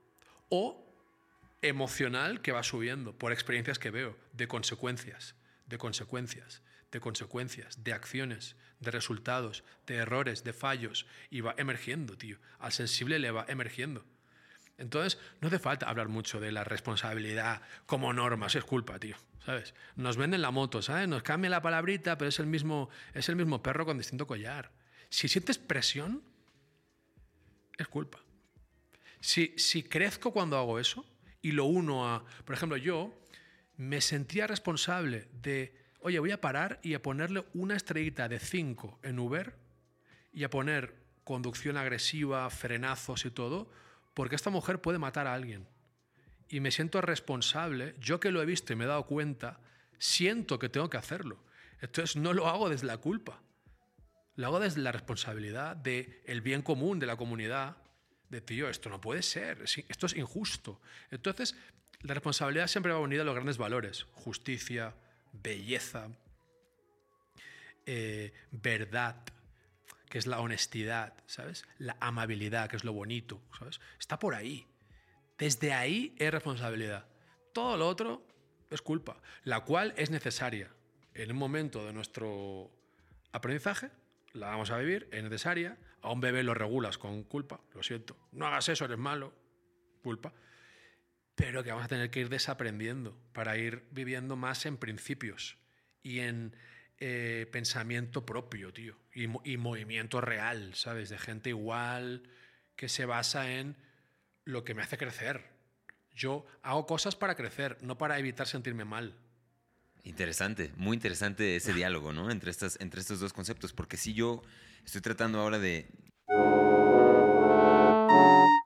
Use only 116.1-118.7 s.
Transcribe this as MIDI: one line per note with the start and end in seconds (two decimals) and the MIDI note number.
116.30 117.90 38
116.30 117.90 44
116.30 117.91 68
116.30 117.90 78
116.91 117.21 47
117.37 118.25 57
118.09 118.44 49
118.09 118.44 54
118.09 118.53 62
118.09 118.57 82